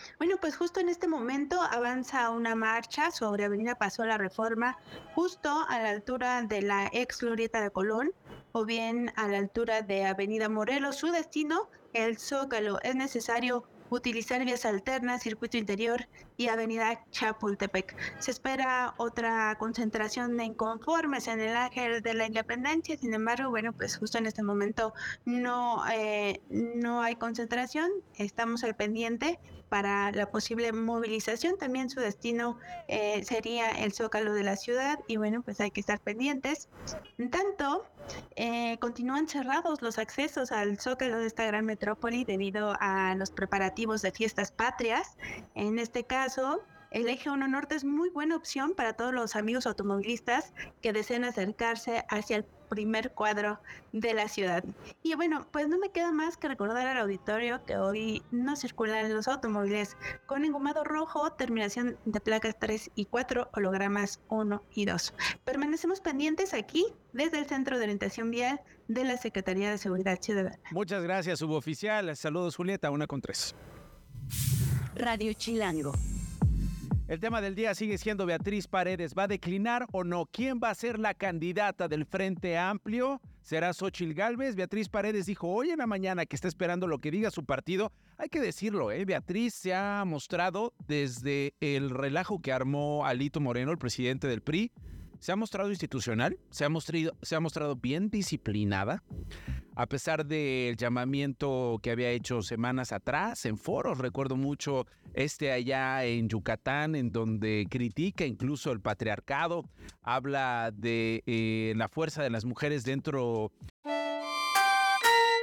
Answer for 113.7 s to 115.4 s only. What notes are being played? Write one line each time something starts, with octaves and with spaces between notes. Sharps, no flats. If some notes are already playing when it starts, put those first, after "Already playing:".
D4 E5
C6 D6
G5
A#4 A#5 B6